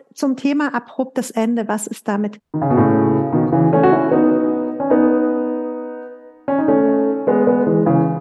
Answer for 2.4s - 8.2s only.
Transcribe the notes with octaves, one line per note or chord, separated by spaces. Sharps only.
D#3
C#3
B2
A2 C#3
B2 D#3
C#3 E3
A3 C#4
F#4
C#4 E4
B3 D#4
C#4
B3 D#4
C#4
D#4
A3 C#4
G#3 B3
G#3 B3
E3 G#3
C#3 E3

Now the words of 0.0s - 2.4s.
zum Thema abruptes Ende, was ist damit